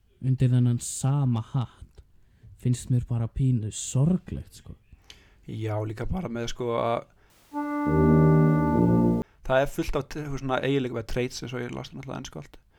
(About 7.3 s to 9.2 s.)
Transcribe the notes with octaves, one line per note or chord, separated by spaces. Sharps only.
D4
D#2
A#1